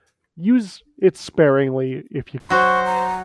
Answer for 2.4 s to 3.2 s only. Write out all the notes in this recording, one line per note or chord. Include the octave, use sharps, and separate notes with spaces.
F#3 F#4 C5 C#6
A#5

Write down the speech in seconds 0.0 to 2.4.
use it sparingly if you